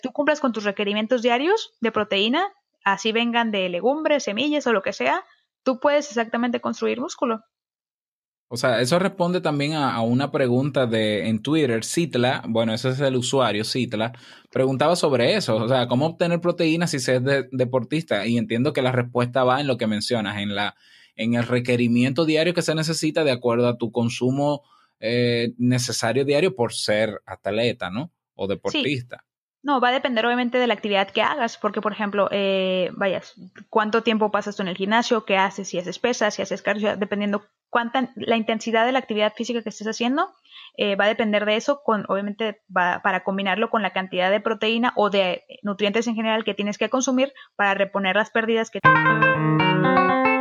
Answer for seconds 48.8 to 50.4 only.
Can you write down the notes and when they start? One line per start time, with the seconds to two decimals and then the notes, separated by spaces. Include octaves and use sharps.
48.85 D#3 C5
48.95 A#4
49.05 C5
49.10 A3
49.22 C5
49.35 D#3
49.60 F#3 A#4
49.84 C4
49.97 F#4
50.09 C4
50.25 A4